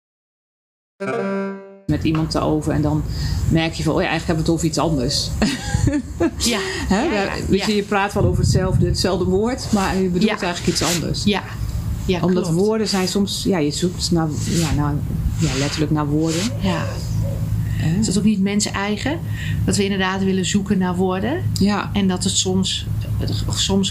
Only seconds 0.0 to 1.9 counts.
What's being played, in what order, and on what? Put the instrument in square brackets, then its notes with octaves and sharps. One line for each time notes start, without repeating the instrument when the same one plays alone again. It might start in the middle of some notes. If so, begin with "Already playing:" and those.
[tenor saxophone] G3
C3
A#3
G3